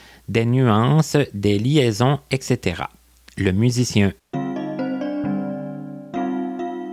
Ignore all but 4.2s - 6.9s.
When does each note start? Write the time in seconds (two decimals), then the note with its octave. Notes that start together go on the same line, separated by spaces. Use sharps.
4.33 D3 G3 C4 F4 F5
4.56 D#4 D#5
4.79 C4 C5
5.01 D4 D5
5.24 D3 G3 C4
6.14 G3 C4 D#4 F4 F5
6.59 F4 F5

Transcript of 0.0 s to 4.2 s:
des nuances, des liaisons, etc. Le musicien